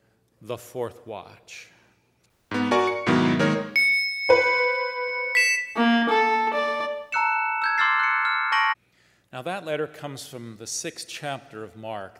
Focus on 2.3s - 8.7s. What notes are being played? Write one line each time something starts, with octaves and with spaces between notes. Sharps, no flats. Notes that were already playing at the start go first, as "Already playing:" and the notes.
G#2 B3
F#4 A#4 D5 G#5 A#5 C#6
C#7
G#2 B2 D#3 F#3 B3 E4
D#3 G#3 A#3 G#4 A#4 C#5
C#7
B4 C5
B6 E7
A#3
A4
D5
A5 A#5 E6 F#6 C#7 E7
E6 G6 G#6
C6 D6 E6 F6 A6 C7
F#6 C#7
F6
A5 C#6 G6 A#6 D7 F#7